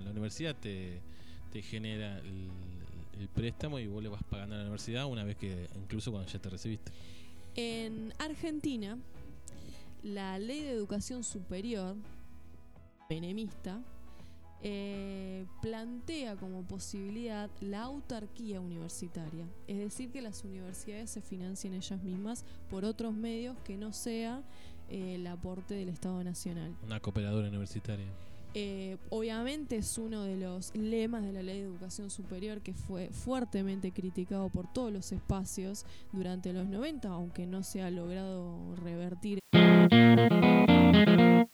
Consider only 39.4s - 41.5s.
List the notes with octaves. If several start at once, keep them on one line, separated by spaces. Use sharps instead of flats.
F3 G#3
A#2 A#3
A#3
F3 G#3
G#3 B3
F2 A#3 D4
G#3
F3 G#3
A#3